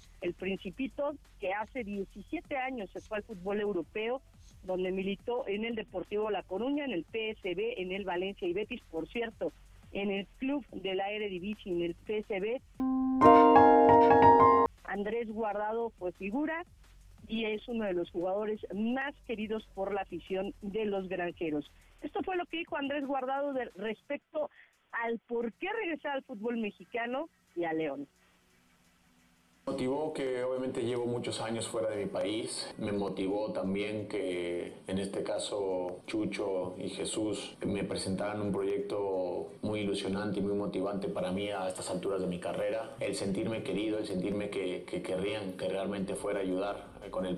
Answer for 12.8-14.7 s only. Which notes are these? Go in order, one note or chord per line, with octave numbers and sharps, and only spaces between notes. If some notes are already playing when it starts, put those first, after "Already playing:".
Already playing: C4
D#4 A#4 F5 C6
G#5
A#5
G#5
A#5
C6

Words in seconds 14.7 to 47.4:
Andrés Guardado fue figura y es uno de los jugadores más queridos por la afición de los granjeros. Esto fue lo que dijo Andrés Guardado de, respecto al por qué regresar al fútbol mexicano y a León. Motivó que obviamente llevo muchos años fuera de mi país. Me motivó también que en este caso Chucho y Jesús me presentaran un proyecto muy ilusionante y muy motivante para mí a estas alturas de mi carrera. El sentirme querido, el sentirme que, que querrían que realmente fuera a ayudar con el